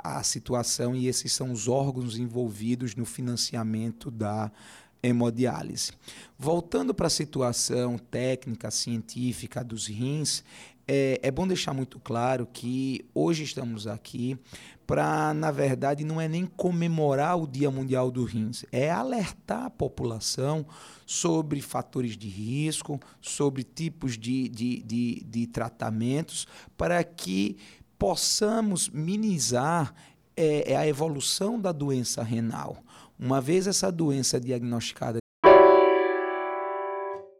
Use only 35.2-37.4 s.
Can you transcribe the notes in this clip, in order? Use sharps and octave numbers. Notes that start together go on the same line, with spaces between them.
E4 F#4 G4 C#5 D5